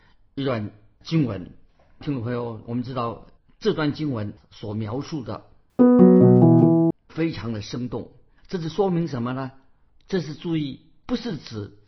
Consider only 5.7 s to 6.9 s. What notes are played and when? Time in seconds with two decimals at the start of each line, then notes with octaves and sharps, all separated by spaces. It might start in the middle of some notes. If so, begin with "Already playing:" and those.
5.79 B3
5.99 F#3
6.21 B2
6.41 E3
6.61 E3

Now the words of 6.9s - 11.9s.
非常的生动，这是说明什么呢？这是注意，不是指